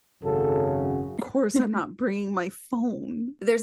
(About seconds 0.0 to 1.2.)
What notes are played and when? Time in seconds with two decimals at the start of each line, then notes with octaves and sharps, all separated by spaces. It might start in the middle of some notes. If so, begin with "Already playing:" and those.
0.22 G#1 F#2 C#3 F#3 A4
0.81 F#4